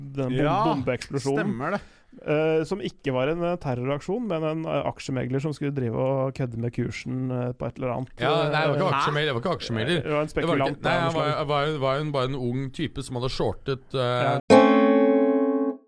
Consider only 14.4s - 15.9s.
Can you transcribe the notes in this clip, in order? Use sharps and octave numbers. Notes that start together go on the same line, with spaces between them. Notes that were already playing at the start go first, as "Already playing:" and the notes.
A3 C4 C#4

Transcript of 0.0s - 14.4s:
den ja, bombeeksplosjonen. Stemmer det. Uh, som ikke var en uh, terroraksjon, men en uh, aksjemegler som skulle drive og kødde med kursen på et eller annet. Ja, nei, det var ikke aksjemegler. Det var ikke aksjemegler. Det var en spekulant. nei, var, var, var en, bare en ung type som hadde shortet ja, ja.